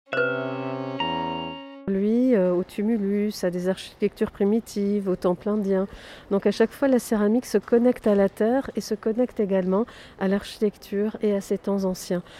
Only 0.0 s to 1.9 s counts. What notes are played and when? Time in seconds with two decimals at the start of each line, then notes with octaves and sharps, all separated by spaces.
0.13 C3 C#4 B4 C5 E5
1.00 E2 A#5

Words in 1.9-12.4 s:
lui euh, au tumulus, à des architectures primitives, au temple indien. Donc à chaque fois, la céramique se connecte à la terre et se connecte également à l'architecture et à ces temps anciens.